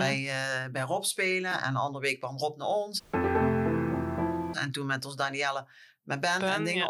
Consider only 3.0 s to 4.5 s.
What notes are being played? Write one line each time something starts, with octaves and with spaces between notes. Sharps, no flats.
F2 A4
G4
C3 A3 A4
E3
F2
F3 E4